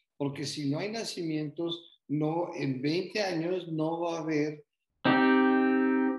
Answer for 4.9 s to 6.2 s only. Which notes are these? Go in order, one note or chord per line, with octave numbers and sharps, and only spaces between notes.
C4 D#4 G4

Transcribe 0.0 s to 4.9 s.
porque si no hay nacimientos, no, en 20 años no va a haber